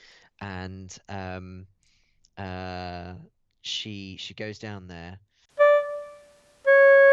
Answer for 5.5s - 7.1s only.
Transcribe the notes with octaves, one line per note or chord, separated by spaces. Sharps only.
D5
C#5